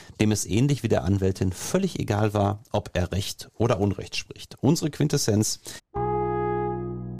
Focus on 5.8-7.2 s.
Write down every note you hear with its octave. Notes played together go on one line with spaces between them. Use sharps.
B1 F4 G#4